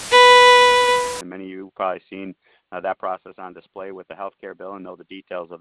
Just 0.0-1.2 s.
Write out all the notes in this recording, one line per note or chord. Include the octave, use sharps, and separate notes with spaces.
B4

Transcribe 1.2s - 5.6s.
And many of you have probably seen uh, that process on display with the health care bill and know the details of